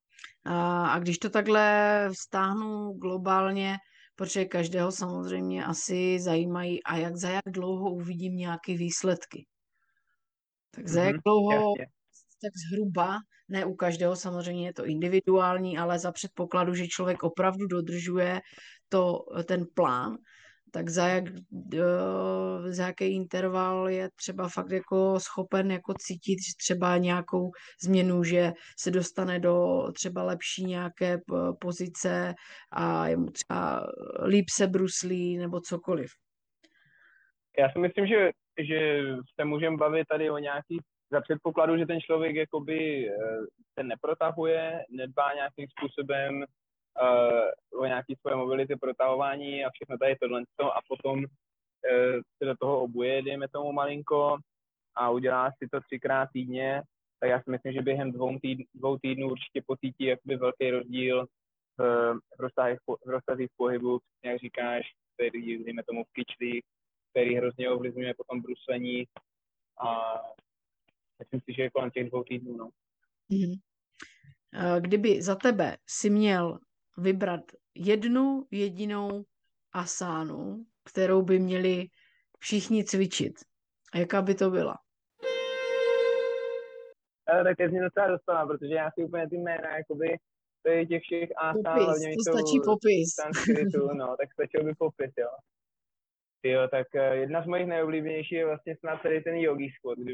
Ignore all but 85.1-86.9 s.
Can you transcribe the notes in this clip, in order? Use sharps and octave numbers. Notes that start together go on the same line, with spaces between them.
A#4 C5